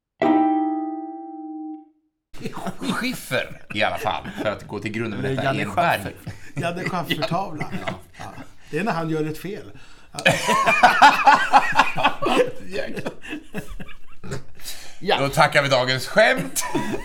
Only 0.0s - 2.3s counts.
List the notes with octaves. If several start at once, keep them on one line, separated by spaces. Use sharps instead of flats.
D#4 E4 G4 E5